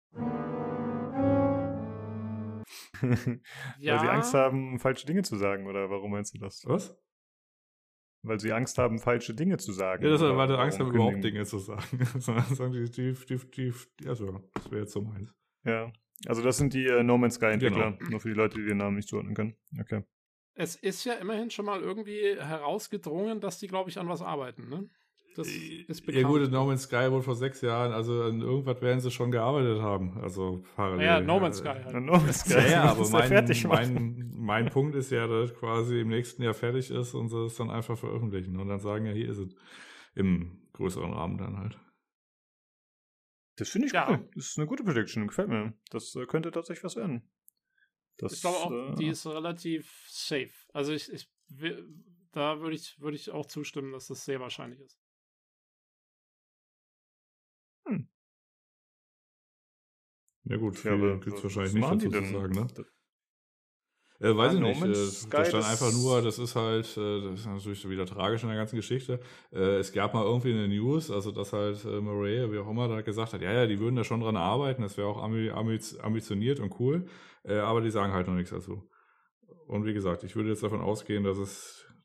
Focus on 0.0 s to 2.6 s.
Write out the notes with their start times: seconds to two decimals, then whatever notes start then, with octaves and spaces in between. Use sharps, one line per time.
0.16 D#2 G#2 D3 A#3 B3
1.11 G#1 E2 G#2 C4 C#4
1.71 G#2 A3